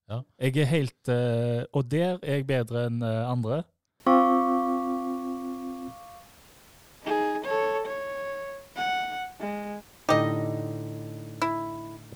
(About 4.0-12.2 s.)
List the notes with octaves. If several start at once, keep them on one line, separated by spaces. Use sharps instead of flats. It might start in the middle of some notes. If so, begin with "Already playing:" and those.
C4 F4 F5 C#6 D6
D#4 G#4
A4 C#5
C#5
F#5
G#3
A2 D3 D#4 G4 D#5
E4